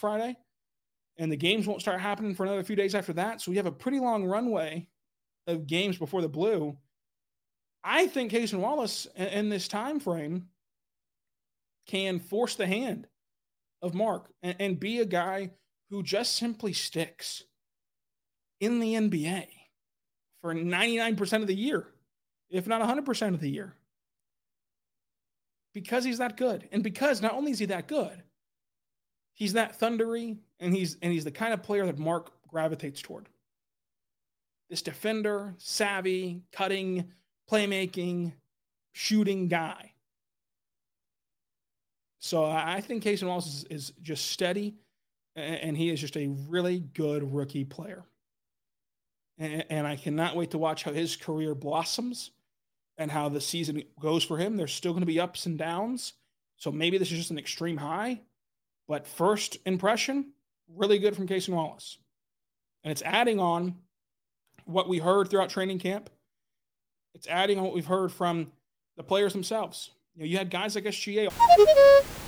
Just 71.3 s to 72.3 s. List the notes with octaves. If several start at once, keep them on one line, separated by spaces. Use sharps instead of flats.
A#5
F5
G#4
D#5
C#5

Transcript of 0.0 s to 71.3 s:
Friday, and the games won't start happening for another few days after that. So we have a pretty long runway of games before the Blue. I think Cason Wallace in, in this time frame can force the hand of Mark and, and be a guy who just simply sticks in the NBA for 99% of the year, if not 100% of the year because he's that good. And because not only is he that good, he's that thundery and he's and he's the kind of player that Mark gravitates toward. This defender, savvy, cutting, playmaking, shooting guy. So I think Cason Wallace is, is just steady, and he is just a really good rookie player. And, and I cannot wait to watch how his career blossoms and how the season goes for him. There's still going to be ups and downs. So maybe this is just an extreme high. But first impression, really good from Cason Wallace. And it's adding on what we heard throughout training camp. It's adding on what we've heard from the players themselves. You know, you had guys like SGA